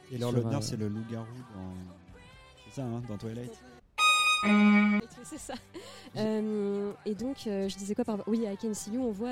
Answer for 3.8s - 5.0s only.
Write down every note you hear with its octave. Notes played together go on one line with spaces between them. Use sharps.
D#6
G#3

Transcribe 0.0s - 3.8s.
Sur, Lautner, euh, c'est le loup-garou dans. C'est ça, hein, dans Twilight.